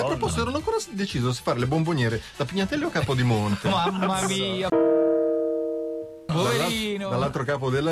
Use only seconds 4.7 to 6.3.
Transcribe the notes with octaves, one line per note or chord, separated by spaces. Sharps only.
E4 A#4 D#5